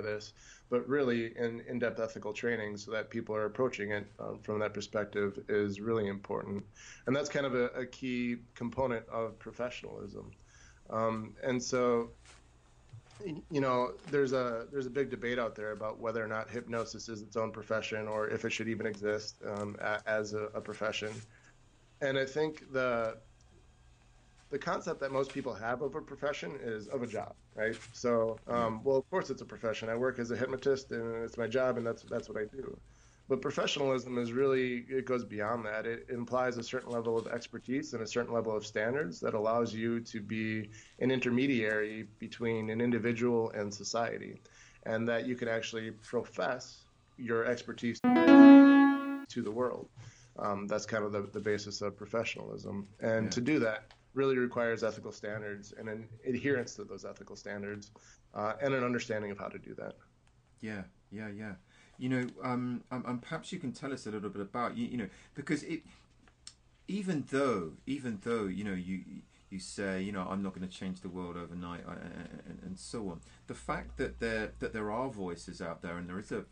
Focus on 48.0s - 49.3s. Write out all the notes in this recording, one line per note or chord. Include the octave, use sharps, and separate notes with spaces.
B3
E4
C#4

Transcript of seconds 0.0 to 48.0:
this, but really in in depth ethical training so that people are approaching it um, from that perspective is really important. And that's kind of a, a key component of professionalism. Um, and so, you know, there's a there's a big debate out there about whether or not hypnosis is its own profession or if it should even exist um, as a, a profession and I think the the concept that most people have of a profession is of a job, right? So, um, well, of course, it's a profession. I work as a hypnotist, and it's my job, and that's that's what I do. But professionalism is really it goes beyond that. It implies a certain level of expertise and a certain level of standards that allows you to be an intermediary between an individual and society, and that you can actually profess your expertise